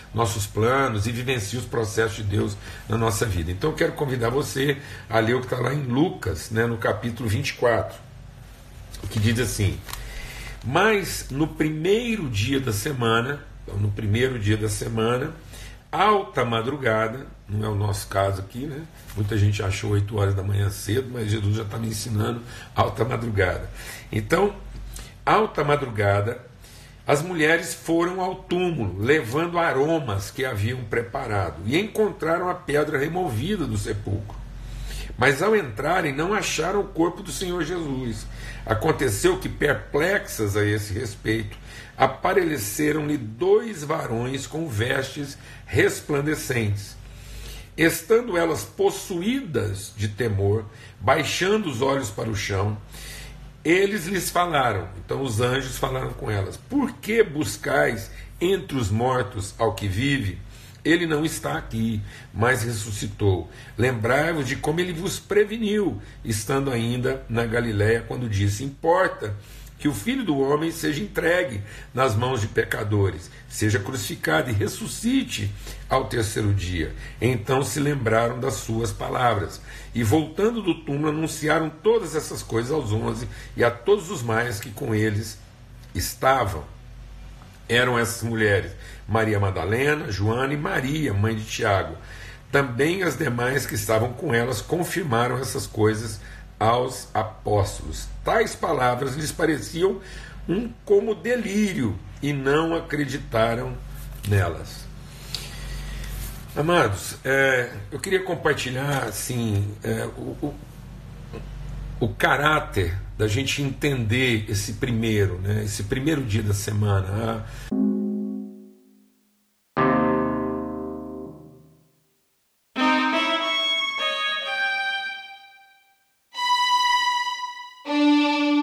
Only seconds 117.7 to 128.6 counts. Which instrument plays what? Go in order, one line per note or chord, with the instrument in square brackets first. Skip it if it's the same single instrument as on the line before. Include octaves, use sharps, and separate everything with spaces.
[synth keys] G#3 C4 F#4
[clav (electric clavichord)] D#2 C3
[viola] C4 D#4
E4 C#5
C#6
C#5 D#5
G5
[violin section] B5
D4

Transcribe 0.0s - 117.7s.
nossos planos e vivencia os processos de Deus na nossa vida. Então eu quero convidar você a ler o que está lá em Lucas, né, no capítulo 24, que diz assim: Mas no primeiro dia da semana, no primeiro dia da semana, alta madrugada, não é o nosso caso aqui, né? Muita gente achou 8 horas da manhã cedo, mas Jesus já está me ensinando alta madrugada. Então, alta madrugada, as mulheres foram ao túmulo, levando aromas que haviam preparado, e encontraram a pedra removida do sepulcro. Mas ao entrarem, não acharam o corpo do Senhor Jesus. Aconteceu que, perplexas a esse respeito, apareceram-lhe dois varões com vestes resplandecentes. Estando elas possuídas de temor, baixando os olhos para o chão, eles lhes falaram, então os anjos falaram com elas: Por que buscais entre os mortos ao que vive? Ele não está aqui, mas ressuscitou. Lembrai-vos de como ele vos preveniu, estando ainda na Galiléia, quando disse: Importa que o filho do homem seja entregue nas mãos de pecadores, seja crucificado e ressuscite ao terceiro dia. Então se lembraram das suas palavras. E voltando do túmulo, anunciaram todas essas coisas aos onze e a todos os mais que com eles estavam. Eram essas mulheres Maria Madalena, Joana e Maria, mãe de Tiago. Também as demais que estavam com elas confirmaram essas coisas aos apóstolos. Tais palavras lhes pareciam um como delírio e não acreditaram nelas. Amados, é, eu queria compartilhar assim é, o, o, o, caráter da gente entender esse primeiro, né, esse primeiro dia da semana,